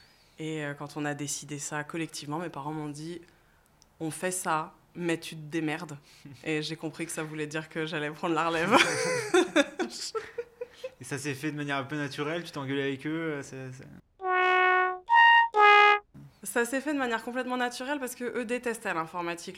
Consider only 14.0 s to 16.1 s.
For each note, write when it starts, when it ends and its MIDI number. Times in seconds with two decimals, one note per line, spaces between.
14.22 14.98 66
15.09 15.46 82
15.54 15.93 68